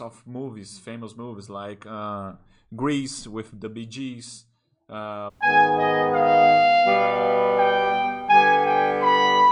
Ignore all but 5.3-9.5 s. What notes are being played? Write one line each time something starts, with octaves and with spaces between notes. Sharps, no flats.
G#2 D#3 B3 G#5
D#5
F5
B2 G3 B3
G5
D3 G3 B3 G#5
G5
B5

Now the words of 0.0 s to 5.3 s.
of movies, famous movies like uh, Grease with the Gees, uh,